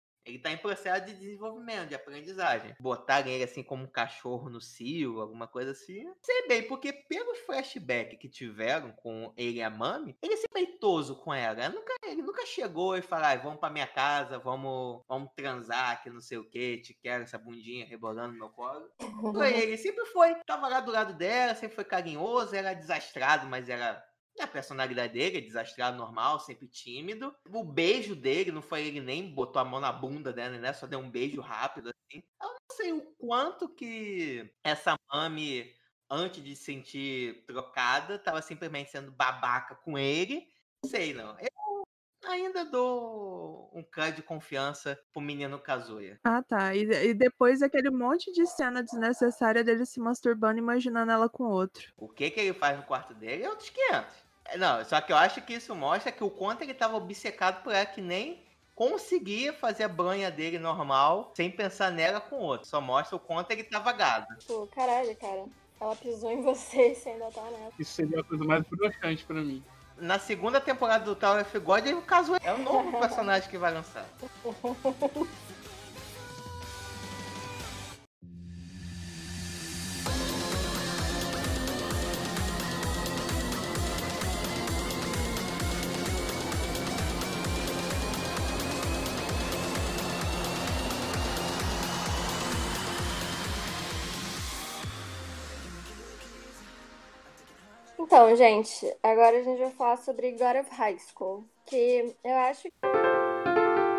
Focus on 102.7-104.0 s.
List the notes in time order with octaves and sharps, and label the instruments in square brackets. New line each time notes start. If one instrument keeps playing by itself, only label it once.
[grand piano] G4 C5
F4 A4
G4 C5
G4
F4
F4 A4
G4
G4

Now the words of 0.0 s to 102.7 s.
Ele tá em processo de desenvolvimento, de aprendizagem. Botarem ele assim como um cachorro no cio, alguma coisa assim. Sei bem, porque pelos flashbacks que tiveram com ele e a Mami, ele é peitoso com ela. Ele nunca, ele nunca chegou e falou, ah, vamos pra minha casa, vamos, vamos transar, que não sei o que, te quero essa bundinha rebolando no meu colo. Foi ele, sempre foi. Tava lá do lado dela, sempre foi carinhoso, era desastrado, mas era a personalidade dele é desastrado, normal, sempre tímido. O beijo dele, não foi ele nem botou a mão na bunda dela, né? Só deu um beijo rápido, assim. Eu não sei o quanto que essa mami, antes de se sentir trocada, tava simplesmente sendo babaca com ele. Não sei, não. Eu ainda dou um crédito de confiança pro menino Kazuya. Ah, tá. E, e depois aquele monte de cena desnecessária dele se masturbando e imaginando ela com outro. O que que ele faz no quarto dele é outros 500. Não, só que eu acho que isso mostra que o quanto ele tava obcecado por ela que nem conseguia fazer a banha dele normal sem pensar nela com outro. Só mostra o quanto ele tava gado. Pô, caralho, cara. Ela pisou em você e você ainda tá nela. Isso seria a coisa mais broxante pra mim. Na segunda temporada do Tower of God, ele, o Kazuya é o novo personagem que vai lançar. Então, gente, agora a gente vai falar sobre God of High School, que eu acho